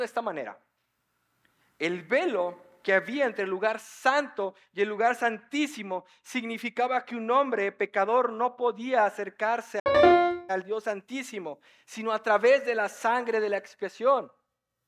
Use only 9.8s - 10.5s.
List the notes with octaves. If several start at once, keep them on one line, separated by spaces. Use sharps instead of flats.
C#5
D5
F4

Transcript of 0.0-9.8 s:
esta manera. El velo que había entre el lugar santo y el lugar santísimo significaba que un hombre pecador no podía acercarse